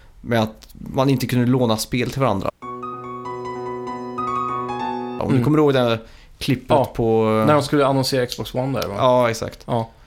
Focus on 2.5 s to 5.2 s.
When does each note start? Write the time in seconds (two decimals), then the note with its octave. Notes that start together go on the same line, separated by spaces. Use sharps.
2.62 B2 C#6
2.83 D#6
2.93 B2
3.04 C#6
3.25 B2 B5
3.45 B5
3.55 B2
3.66 B5
3.87 B2 B5
4.17 B2 D#6
4.27 C#6
4.36 D#6
4.48 B2 C#6
4.69 G#5
4.79 B2 A5